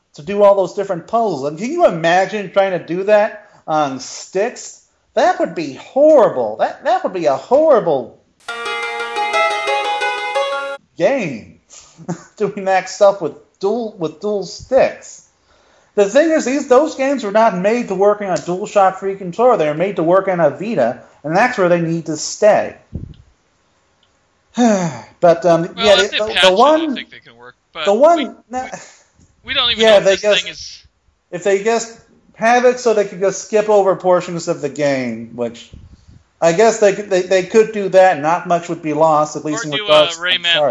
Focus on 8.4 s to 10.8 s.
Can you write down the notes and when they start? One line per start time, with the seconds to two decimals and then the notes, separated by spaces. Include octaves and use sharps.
8.48 A#3
8.66 G#4
8.83 A#3
9.00 A#3
9.16 G#4
9.33 G#4 E5
9.50 G#4 D#5
9.67 G#4 C#5
9.84 G#4 B4
10.01 G#4 B4
10.18 G#4
10.35 G#4 C#5
10.52 C#4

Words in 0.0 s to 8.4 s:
to do all those different puzzles. And can you imagine trying to do that on sticks? That would be horrible. That that would be a horrible